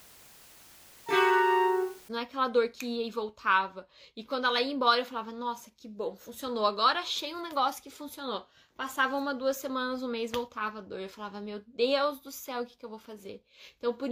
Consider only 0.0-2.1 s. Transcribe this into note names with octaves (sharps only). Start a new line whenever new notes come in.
F#4 G4 A4 A#5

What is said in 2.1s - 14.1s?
não é aquela dor que ia e voltava. E quando ela ia embora, eu falava, nossa, que bom, funcionou. Agora achei um negócio que funcionou. Passava uma, duas semanas, um mês, voltava a dor. Eu falava, meu Deus do céu, o que, que eu vou fazer? Então, por